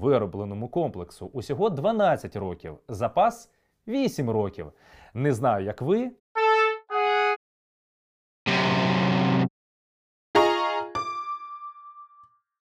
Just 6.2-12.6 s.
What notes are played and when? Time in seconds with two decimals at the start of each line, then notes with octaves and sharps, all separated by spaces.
6.37 A4
6.91 G#4 F#5
8.47 F#2 C3
10.35 F4 G#4 D#5 A#5 C#6
10.95 D6